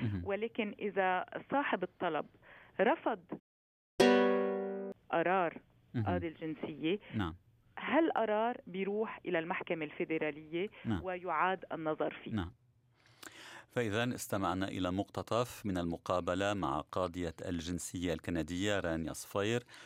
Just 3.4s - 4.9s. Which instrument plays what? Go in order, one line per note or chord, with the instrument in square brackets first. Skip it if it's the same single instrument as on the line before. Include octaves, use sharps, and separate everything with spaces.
[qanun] G3 B3 A#4 C#5